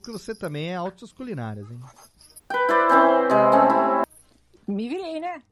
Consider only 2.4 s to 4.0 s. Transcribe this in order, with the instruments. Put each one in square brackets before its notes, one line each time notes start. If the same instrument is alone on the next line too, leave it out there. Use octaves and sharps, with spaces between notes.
[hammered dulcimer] B4 G5
E4 C5 D5
E3 C4 C#4 C5
C3 G#3
A3 C4 C#4
E4